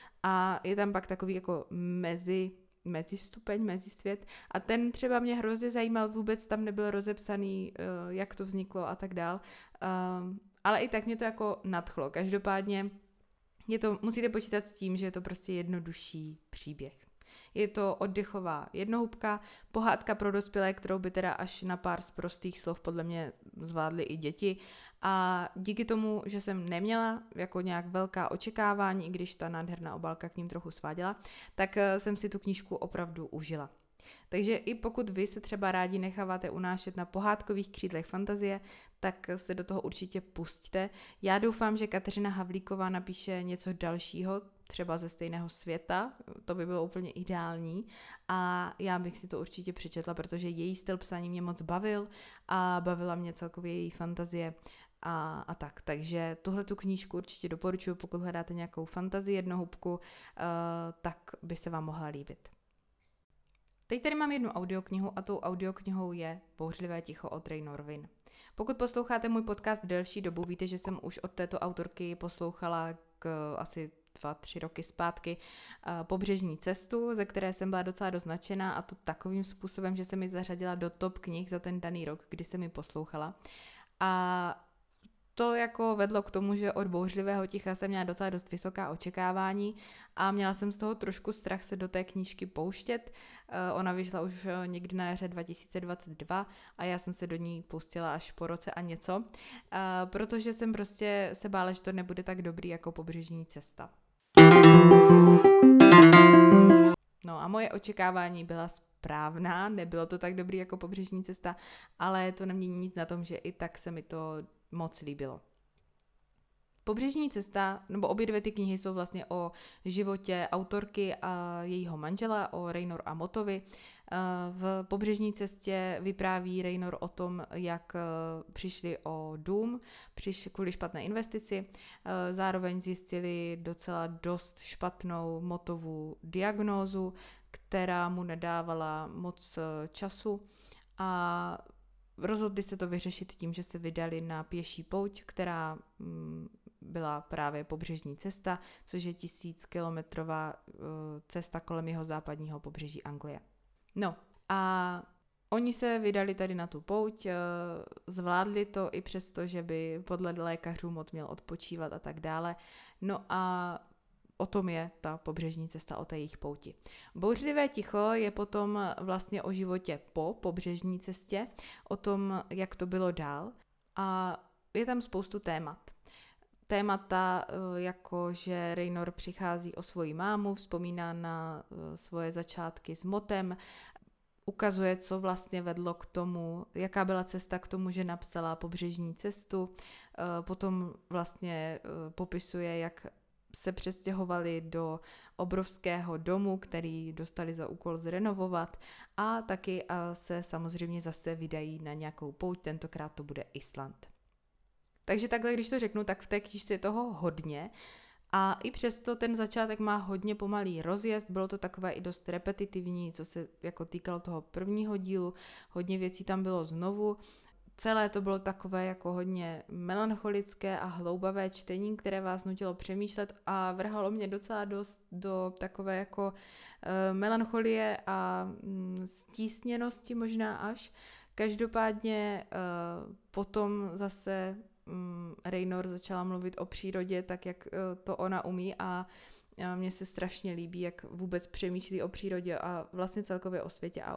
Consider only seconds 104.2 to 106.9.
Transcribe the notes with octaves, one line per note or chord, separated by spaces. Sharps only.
E3 G4
F3 G4
E3
F3
G4
F3
G4
G4
C4
G3 E4
F3
E3 E4
F3 E4
E4
G3
E4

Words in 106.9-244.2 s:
No a moje očekávání byla správná, nebylo to tak dobrý jako pobřežní cesta, ale to nemění nic na tom, že i tak se mi to moc líbilo. Pobřežní cesta, nebo obě dvě ty knihy jsou vlastně o životě autorky a jejího manžela, o Raynor a Motovi. Eh, v Pobřežní cestě vypráví Raynor o tom, jak eh, přišli o dům, přišli kvůli špatné investici, eh, zároveň zjistili docela dost špatnou Motovu diagnózu, která mu nedávala moc času a rozhodli se to vyřešit tím, že se vydali na pěší pouť, která mm, byla právě pobřežní cesta, což je tisíckilometrová uh, cesta kolem jeho západního pobřeží Anglie. No a Oni se vydali tady na tu pouť, uh, zvládli to i přesto, že by podle lékařů mod měl odpočívat a tak dále. No a o tom je ta pobřežní cesta, o té jejich pouti. Bouřlivé ticho je potom vlastně o životě po pobřežní cestě, o tom, jak to bylo dál a je tam spoustu témat. Témata, eh, jako že Raynor přichází o svoji mámu, vzpomíná na eh, svoje začátky s motem, ukazuje, co vlastně vedlo k tomu, jaká byla cesta k tomu, že napsala pobřežní cestu, eh, potom vlastně popisuje, jak se přestěhovali do obrovského domu, který dostali za úkol zrenovovat a taky se samozřejmě zase vydají na nějakou pouť, tentokrát to bude Island. Takže takhle, když to řeknu, tak v té knížce je toho hodně. A i přesto ten začátek má hodně pomalý rozjezd, bylo to takové i dost repetitivní, co se jako týkalo toho prvního dílu, hodně věcí tam bylo znovu. Celé to bylo takové jako hodně melancholické a hloubavé čtení, které vás nutilo přemýšlet a vrhalo mě docela dost do takové jako uh, melancholie a um, stísněnosti možná až. Každopádně uh, potom zase Raynor začala mluvit o přírodě tak, jak uh, to ona umí a mně se strašně líbí, jak vůbec přemýšlí o přírodě a vlastně celkově o světě a